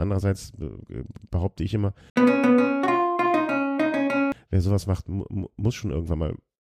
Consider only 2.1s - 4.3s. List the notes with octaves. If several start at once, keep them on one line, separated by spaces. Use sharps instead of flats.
B3
C#4
B3
C#4
F#4
F4
F4
D#4
C#4
D#4
C#4
C#4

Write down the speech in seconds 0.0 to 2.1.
Andererseits äh, behaupte ich immer,